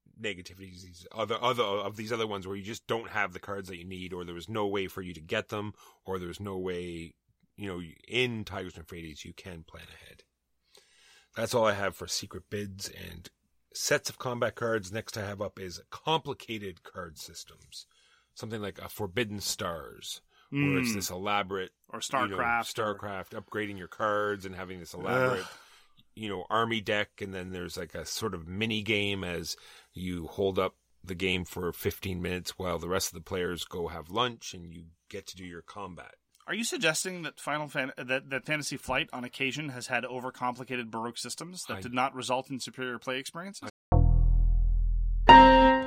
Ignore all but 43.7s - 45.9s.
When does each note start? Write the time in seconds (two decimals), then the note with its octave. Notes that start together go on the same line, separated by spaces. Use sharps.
43.92 E1
45.29 C4 A#5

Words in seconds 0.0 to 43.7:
negativities these other other of these other ones where you just don't have the cards that you need, or there was no way for you to get them, or there's no way, you know, in Tigers and Euphrates you can plan ahead. That's all I have for secret bids and sets of combat cards. Next I have up is complicated card systems, something like a Forbidden Stars. Where it's hmm. this elaborate Or you know, StarCraft or- StarCraft, upgrading your cards and having this elaborate, you know, army deck. And then there's like a sort of mini game as you hold up the game for 15 minutes while the rest of the players go have lunch and you get to do your combat. Are you suggesting that Final Fan- that, that Fantasy Flight on occasion has had overcomplicated Baroque systems that I- did not result in superior play experiences?